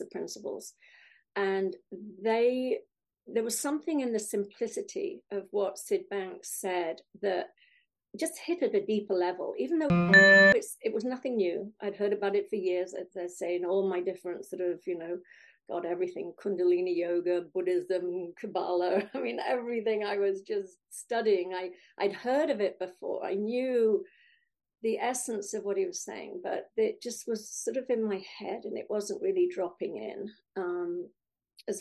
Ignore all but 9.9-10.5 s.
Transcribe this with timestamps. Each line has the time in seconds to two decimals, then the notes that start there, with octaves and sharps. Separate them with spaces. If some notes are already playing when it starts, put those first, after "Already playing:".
Already playing: F3
10.13 G3 A6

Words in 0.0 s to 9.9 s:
the principles. And they, there was something in the simplicity of what Syd Banks said that just hit at a deeper level, even though